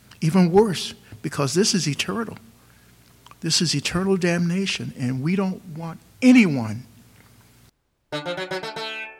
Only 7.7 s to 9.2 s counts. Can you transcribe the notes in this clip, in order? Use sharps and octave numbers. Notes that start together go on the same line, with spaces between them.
D3
F3
F#3
F#3
A3
A3